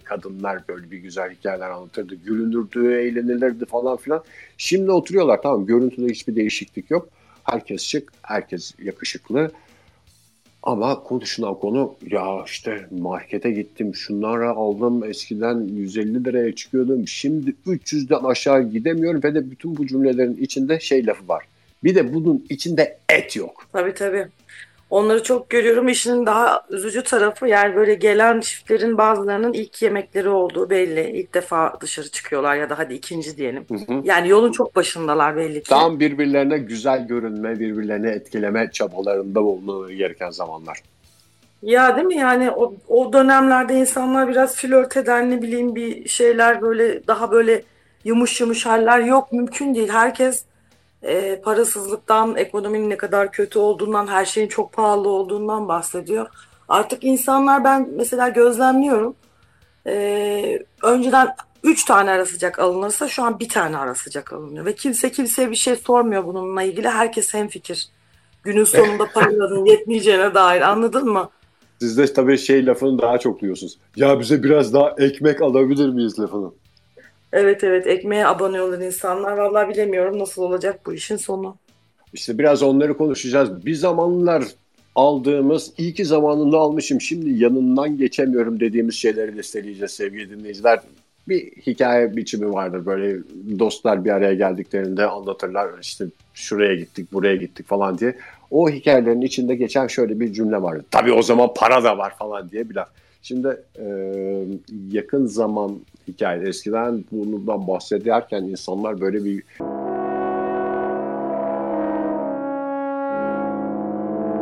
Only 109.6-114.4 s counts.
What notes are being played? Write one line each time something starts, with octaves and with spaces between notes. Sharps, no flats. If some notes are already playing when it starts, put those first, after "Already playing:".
Already playing: C#2 C#3 E3
F#4
E4
D#4
C#4
G#1 G#2 E3
A3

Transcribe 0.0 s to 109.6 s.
Kadınlar böyle bir güzel hikayeler anlatırdı. Gülünürdü, eğlenilirdi falan filan. Şimdi oturuyorlar tamam görüntüde hiçbir değişiklik yok. Herkes şık, herkes yakışıklı. Ama konuşulan konu ya işte markete gittim şunları aldım eskiden 150 liraya çıkıyordum şimdi 300'den aşağı gidemiyorum ve de bütün bu cümlelerin içinde şey lafı var. Bir de bunun içinde et yok. Tabii tabii. Onları çok görüyorum. İşin daha üzücü tarafı yani böyle gelen çiftlerin bazılarının ilk yemekleri olduğu belli. İlk defa dışarı çıkıyorlar ya da hadi ikinci diyelim. Hı hı. Yani yolun çok başındalar belli ki. Tam birbirlerine güzel görünme, birbirlerini etkileme çabalarında bulunmaları gereken zamanlar. Ya değil mi yani o, o dönemlerde insanlar biraz flört eder ne bileyim bir şeyler böyle daha böyle yumuş yumuş haller yok mümkün değil. Herkes e, parasızlıktan, ekonominin ne kadar kötü olduğundan, her şeyin çok pahalı olduğundan bahsediyor. Artık insanlar ben mesela gözlemliyorum. E, önceden 3 tane ara sıcak alınırsa şu an bir tane ara sıcak alınıyor. Ve kimse kimseye bir şey sormuyor bununla ilgili. Herkes hemfikir. Günün sonunda paraların yetmeyeceğine dair anladın mı? Siz de tabii şey lafını daha çok duyuyorsunuz. Ya bize biraz daha ekmek alabilir miyiz lafını? Evet evet ekmeğe abanıyorlar insanlar. Vallahi bilemiyorum nasıl olacak bu işin sonu. İşte biraz onları konuşacağız. Bir zamanlar aldığımız, iyi ki zamanında almışım, şimdi yanından geçemiyorum dediğimiz şeyleri listeleyeceğiz sevgili dinleyiciler. Bir hikaye biçimi vardır böyle dostlar bir araya geldiklerinde anlatırlar işte şuraya gittik buraya gittik falan diye. O hikayelerin içinde geçen şöyle bir cümle vardı. Tabii o zaman para da var falan diye bir laf. Şimdi e, yakın zaman hikaye eskiden bundan bahsederken insanlar böyle bir